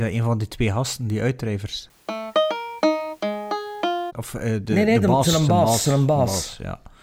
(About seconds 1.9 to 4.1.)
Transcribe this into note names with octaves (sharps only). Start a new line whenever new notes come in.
A3
D#5
A#4
D#4
G#3
G#4
F4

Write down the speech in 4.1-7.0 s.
Of eh, de, Nee, nee, de de- baas? zijn de baas, zijn baas. ja.